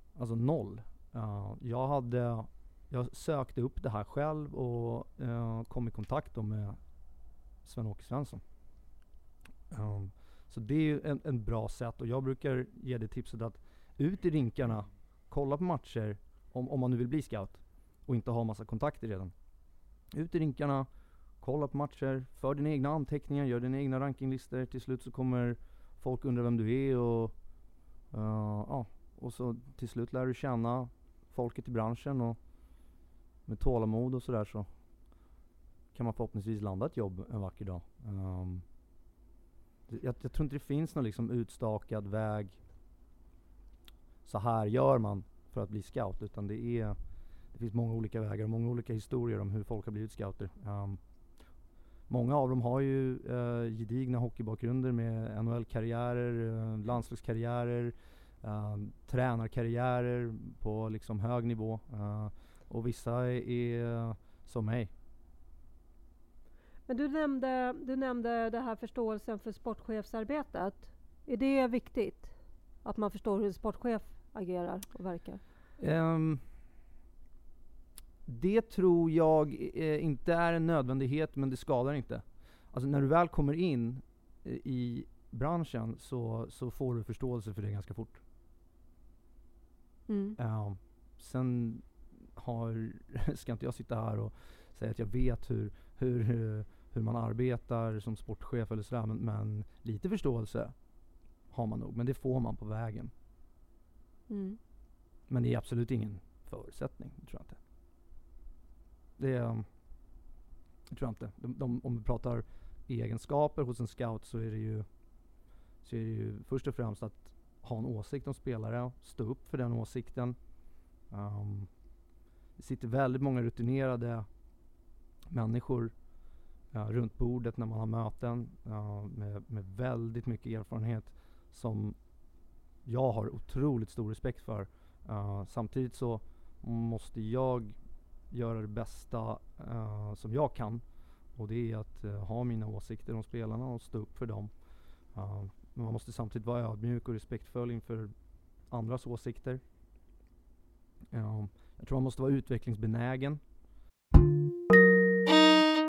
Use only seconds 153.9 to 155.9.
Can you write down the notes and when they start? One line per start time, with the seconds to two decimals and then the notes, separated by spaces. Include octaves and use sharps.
154.14 D3 F4
154.70 F#3 A#4 A#6
155.27 D#4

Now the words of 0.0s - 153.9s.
alltså noll. Uh, jag, hade, jag sökte upp det här själv och uh, kom i kontakt med Sven-Åke Svensson. Um, så det är ju en, en, bra sätt och jag brukar ge det tipset att ut i rinkarna, kolla på matcher om, om man nu vill bli scout och inte ha massa kontakter redan. Ut i rinkarna, kolla på matcher, för dina egna anteckningar, gör dina egna rankinglistor. Till slut så kommer folk undra vem du är och uh, ja, och så till slut lär du känna folket i branschen och med tålamod och sådär så kan man förhoppningsvis landa ett jobb en vacker dag. Um, jag, jag, tror inte det finns någon liksom utstakad väg. Så här gör man för att bli scout. Utan det är det finns många olika vägar och många olika historier om hur folk har blivit scouter. Um, många av dem har ju uh, gedigna hockeybakgrunder med NHL-karriärer, uh, eh, landslagskarriärer, uh, tränarkarriärer på liksom hög nivå. Uh, och vissa är, är som mig. Men du nämnde, du nämnde det här förståelsen för sportchefsarbetet. Är det viktigt? Att man förstår hur en sportchef agerar och verkar? Um, det tror jag eh, inte är en nödvändighet, men det skadar inte. Alltså när du väl kommer in eh, i branschen så, så får du förståelse för det ganska fort. Mm. Uh, sen har, ska inte jag sitta här och säga att jag vet hur, hur, hur man arbetar som sportchef eller sådär, men, men lite förståelse har man nog. Men det får man på vägen. Mm. Men det är absolut ingen förutsättning, tror jag inte. Det är, jag tror inte. De, de, om vi pratar egenskaper hos en scout så är det ju så är det ju först och främst att ha en åsikt om spelare, stå upp för den åsikten. Um, det sitter väldigt många rutinerade människor uh, runt bordet när man har möten uh, med, med väldigt mycket erfarenhet som jag har otroligt stor respekt för. Uh, samtidigt så måste jag göra det bästa som jag kan. Och det är att eh, ha mina åsikter om spelarna och stå upp för dem. Men man måste samtidigt vara ödmjuk och respektfull inför andras åsikter. jag tror man måste vara utvecklingsbenägen.